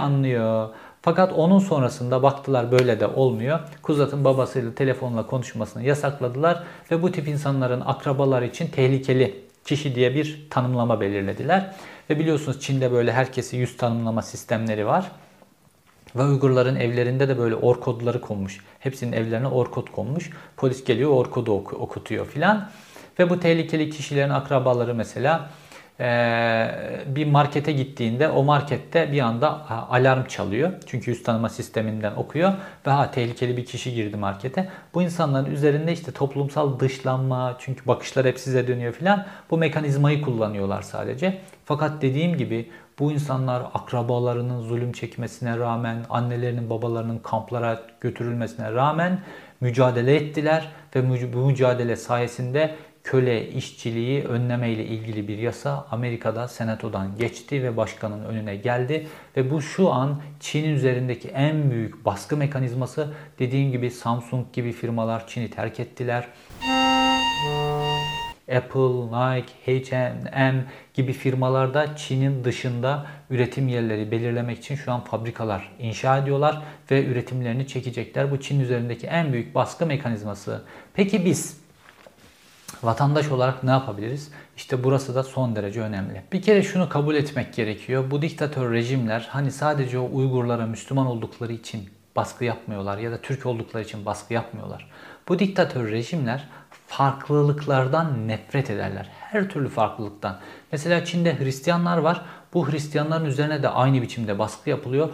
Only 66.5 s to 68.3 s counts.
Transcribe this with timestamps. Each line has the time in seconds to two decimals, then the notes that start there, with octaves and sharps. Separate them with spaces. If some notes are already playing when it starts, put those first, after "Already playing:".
66.63 C4 A#5
67.35 D3
67.81 A#5